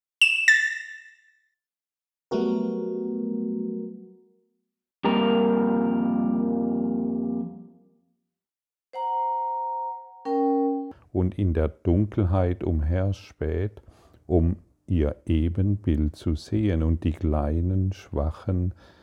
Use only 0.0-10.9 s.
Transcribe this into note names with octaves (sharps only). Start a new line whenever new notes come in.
E7
A6
F#3 G3 A3 B3 F#4 A#4
F2 G3 A#3 A#4
C5 F#5 A#5
C#4 A#4 G5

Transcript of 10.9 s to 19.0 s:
und in der Dunkelheit umherspäht, um ihr Ebenbild zu sehen und die kleinen, schwachen,